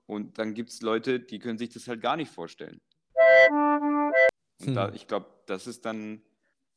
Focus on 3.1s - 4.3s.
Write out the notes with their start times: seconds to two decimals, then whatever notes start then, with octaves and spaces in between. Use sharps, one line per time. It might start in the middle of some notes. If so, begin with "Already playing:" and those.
3.16 C5 E5
3.48 D4
3.79 D4
4.11 C5 E5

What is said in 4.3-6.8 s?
Und hm. da, ich glaube, das ist dann